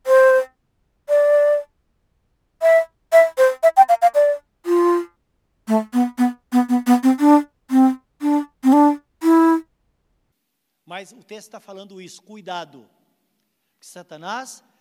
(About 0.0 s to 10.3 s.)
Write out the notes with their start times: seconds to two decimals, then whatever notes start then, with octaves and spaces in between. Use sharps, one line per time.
0.07 C5
1.09 D5
2.62 E5
3.13 E5
3.38 C5
3.63 E5
3.77 G5
3.89 F5
4.02 F5
4.15 D5
4.66 F4
5.68 A3
5.93 B3
6.18 B3
6.52 B3
6.69 B3
6.87 B3
7.03 C4
7.20 D4
7.71 C4
8.22 D4
8.64 C4
8.73 D4
9.23 E4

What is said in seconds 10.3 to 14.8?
Mas o texto está falando isso, cuidado. Que Satanás